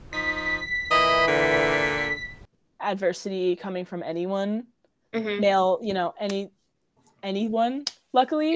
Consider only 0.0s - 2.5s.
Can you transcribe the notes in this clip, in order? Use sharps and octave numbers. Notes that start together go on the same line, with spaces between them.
F3 D#4 B6
A#2 E3 E4 D#5
A#2 D3